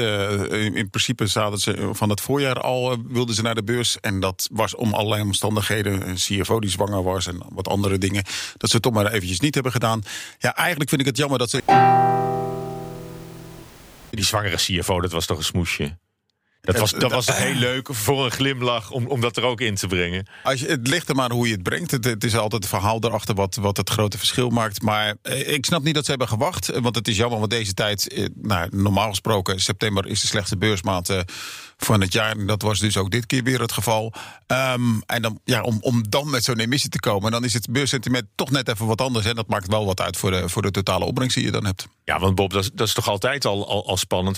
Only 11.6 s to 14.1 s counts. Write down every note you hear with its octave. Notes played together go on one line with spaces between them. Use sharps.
B2 E3 G4 G5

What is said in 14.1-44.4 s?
Die zwangere CFO, dat was toch een smoesje? Dat was, dat was heel leuk voor een glimlach om, om dat er ook in te brengen. Als je, het ligt er maar hoe je het brengt. Het, het is altijd het verhaal erachter wat, wat het grote verschil maakt. Maar eh, ik snap niet dat ze hebben gewacht. Want het is jammer, want deze tijd, eh, nou, normaal gesproken, september is de slechtste beursmaand eh, van het jaar. En dat was dus ook dit keer weer het geval. Um, en dan, ja, om, om dan met zo'n emissie te komen, dan is het beurssentiment toch net even wat anders. En dat maakt wel wat uit voor de, voor de totale opbrengst die je dan hebt. Ja, want Bob, dat is, dat is toch altijd al, al, spannend.